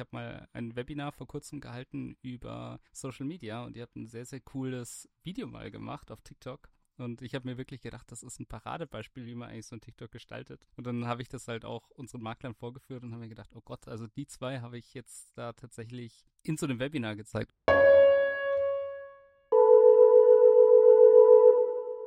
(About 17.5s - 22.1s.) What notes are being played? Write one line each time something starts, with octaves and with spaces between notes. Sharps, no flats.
C#5
A4 B4